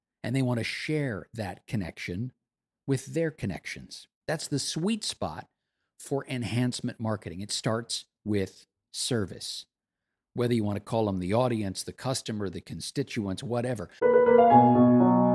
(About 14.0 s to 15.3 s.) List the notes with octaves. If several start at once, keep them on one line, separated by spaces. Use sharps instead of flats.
A#3 B4
B4
A#3 B4
F5
B2 G#5
B2
F#3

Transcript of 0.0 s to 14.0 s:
and they want to share that connection with their connections. That's the sweet spot for enhancement marketing. It starts with service. whether you want to call them the audience, the customer, the constituents, whatever.